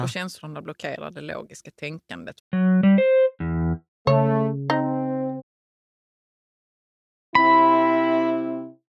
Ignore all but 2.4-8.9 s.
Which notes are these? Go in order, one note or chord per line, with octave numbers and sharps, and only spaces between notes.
F#3
G3
C5
E2
C#3 A3 C#5
C4 D#4
C3 C4 E4 B5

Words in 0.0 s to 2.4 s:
och känslorna blockerar det logiska tänkandet.